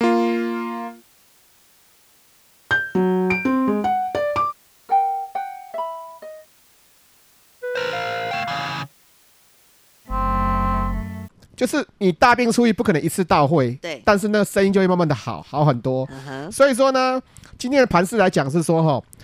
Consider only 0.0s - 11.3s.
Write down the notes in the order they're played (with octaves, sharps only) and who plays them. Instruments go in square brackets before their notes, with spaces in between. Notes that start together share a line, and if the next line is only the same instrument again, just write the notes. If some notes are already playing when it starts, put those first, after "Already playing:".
[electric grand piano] A#3 F4
[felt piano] G6
F#3
D7
C4
G#3
F#5
D5
D6
[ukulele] A#4 F#5 G5
F#5 G5
E5 B5
D#5
[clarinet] B4
[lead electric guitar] A#4 C5
[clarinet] F5
[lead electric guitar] A3 G5
C#3 E3
[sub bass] F#1 [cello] F#2 A3 [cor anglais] C4